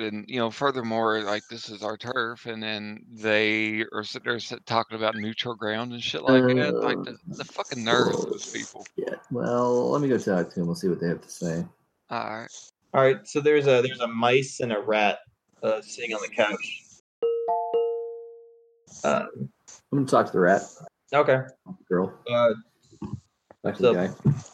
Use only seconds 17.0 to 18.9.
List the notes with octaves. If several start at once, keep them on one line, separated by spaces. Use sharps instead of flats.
A#4
F5 A5
A#4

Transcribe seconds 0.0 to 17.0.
And you know, furthermore, like this is our turf, and then they are sitting there sit- talking about neutral ground and shit like that. Like the, the fucking nerve of those people. Yeah. Well, let me go talk to them. We'll see what they have to say. All right. All right, so there's a there's a mice and a rat uh, sitting on the couch.